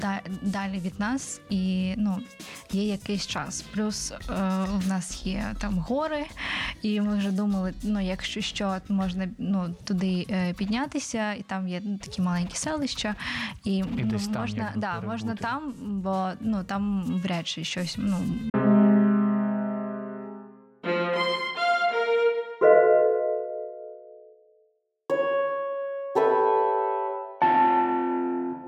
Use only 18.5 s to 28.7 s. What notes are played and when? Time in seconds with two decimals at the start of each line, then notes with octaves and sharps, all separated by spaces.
18.54 C3 G#3
20.84 F3
21.14 C6
21.56 F5
21.92 A#4
22.61 F#4 A4 B4 C5 D#5 F5
25.10 C#5
26.15 G4 A4 B4 E5
27.42 C4 F4 F#5 A5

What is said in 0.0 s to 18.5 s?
далі від нас, і ну є якийсь час. Плюс е, в нас є там гори, і ми вже думали, ну якщо що, можна ну туди е, піднятися, і там є ну, такі маленькі селища, і, і ну, можна там, да, можна там, бо ну там вряд чи щось ну